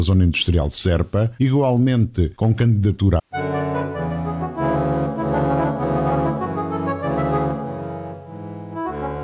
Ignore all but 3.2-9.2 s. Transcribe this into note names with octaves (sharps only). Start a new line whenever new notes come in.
F#2 D3 F#5
D5
B4
E2 C#3 E3 D5
D5
G#4
F#4
D2 C#3 E3 E4
D2 C#3 E3 E4
D4
C#4
E4
D4
D2 C#3 E3 B3
B3
B3
C#4
E4
F#2 E3 F#4
G#4
A4
C#5
D2 C#3 E3 D5
E5
G#4
F#2 C#3 E3
G#2 E3
E4
D2 D3 F#4
C#4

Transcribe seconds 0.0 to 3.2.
zona industrial de Serpa, igualmente com candidatura